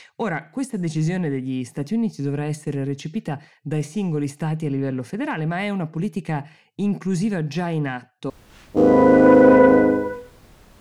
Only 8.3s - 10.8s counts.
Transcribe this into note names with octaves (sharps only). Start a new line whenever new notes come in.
D#2 G#2 C4 B4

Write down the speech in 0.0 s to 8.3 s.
Ora, questa decisione degli Stati Uniti dovrà essere recepita dai singoli stati a livello federale, ma è una politica inclusiva già in atto,